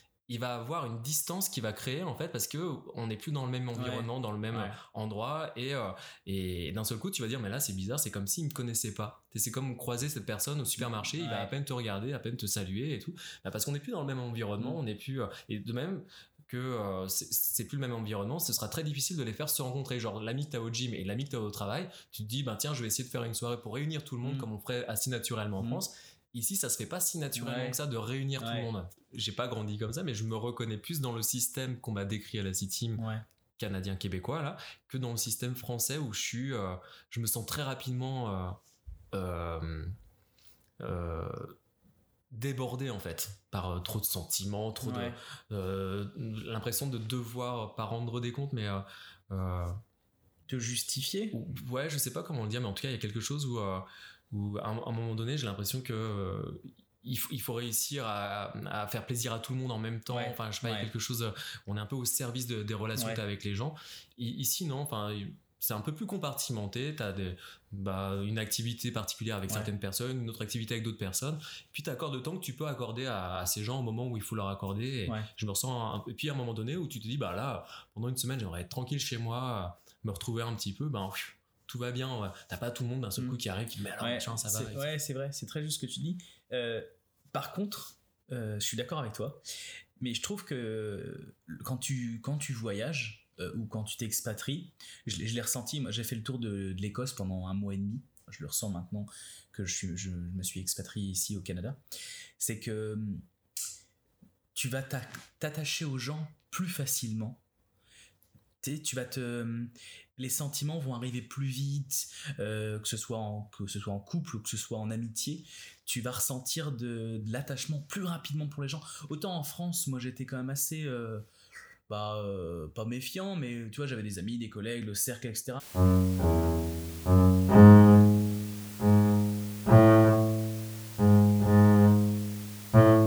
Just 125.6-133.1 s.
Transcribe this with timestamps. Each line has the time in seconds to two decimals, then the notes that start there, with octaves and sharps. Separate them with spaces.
125.75 F#2
126.19 E2
127.06 F#2
127.50 G#2
128.81 G#2
129.68 A2
130.99 G#2
131.42 G#2
132.74 A2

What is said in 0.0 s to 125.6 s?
il va avoir une distance qui va créer en fait parce que on n'est plus dans le même environnement, dans le même endroit et euh, et d'un seul coup tu vas dire mais là c'est bizarre, c'est comme s'il me connaissait pas. C'est comme croiser cette personne au supermarché, il va à peine te regarder, à peine te saluer et tout. Bah, parce qu'on n'est plus dans le même environnement, hmm. on n'est plus euh, et de même que euh, c'est plus le même environnement, ce sera très difficile de les faire se rencontrer. Genre l'ami que t'as au gym et l'ami que t'as au travail, tu te dis, ben tiens, je vais essayer de faire une soirée pour réunir tout le monde mm. comme on ferait assez naturellement en mm. France. Ici, ça se fait pas si naturellement que ça de réunir tout le monde. J'ai pas grandi comme ça, mais je me reconnais plus dans le système qu'on m'a décrit à la City canadien québécois là que dans le système français où je suis, euh, je me sens très rapidement euh, débordé en fait par euh, trop de sentiments, trop Ouais. de euh, l'impression de devoir pas rendre des comptes, mais euh, euh, Te justifier ou- ouais, je sais pas comment le dire, mais en tout cas, il y a quelque chose où, où à, un, à un moment donné, j'ai l'impression que il, faut, il faut réussir à, à faire plaisir à tout le monde en même temps. Ouais. Enfin, je sais pas, il y a quelque chose. On est un peu au service de- des relations Ouais. que t'as avec les gens. Ici, non. Enfin, c'est un peu plus compartimenté. T'as des, bah, une activité particulière avec Ouais. certaines personnes, une autre activité avec d'autres personnes. Puis t'accordes le temps que tu peux accorder à, à ces gens au moment où il faut leur accorder. Et Ouais. je me ressens. Un, et puis à un moment donné où tu te dis, bah là, pendant une semaine, j'aimerais être tranquille chez moi, me retrouver un petit peu. Ben, tout va bien. ouais. T'as pas tout le monde d'un seul Mm. coup qui arrive qui dit, mais alors, machin, ça va. c'est- Ouais, c'est vrai, c'est très juste ce que tu dis. Euh, par contre, euh, je suis d'accord avec toi, mais je trouve que quand tu, quand tu voyages ou quand tu t'expatries, je, l'ai- ressenti, moi j'ai fait le tour de, l'Écosse pendant un mois et demi, je le ressens maintenant que je, me suis expatrié ici au Canada, c'est que hum, tu vas t'a- t'attacher aux gens plus facilement. Tu vas te les sentiments vont arriver plus vite euh, que ce soit en que ce soit en couple ou que ce soit en amitié. Tu vas ressentir de, de l'attachement plus rapidement pour les gens. Autant en France moi j'étais quand même assez euh, bah, euh, pas méfiant, mais tu vois, j'avais des amis, des collègues, le cercle, etc.